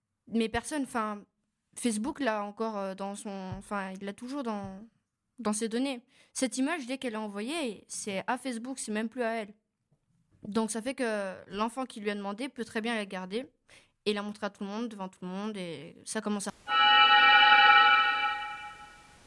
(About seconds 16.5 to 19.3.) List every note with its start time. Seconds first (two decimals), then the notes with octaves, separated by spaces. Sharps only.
16.71 G#5 E6 F#6 A#6 D7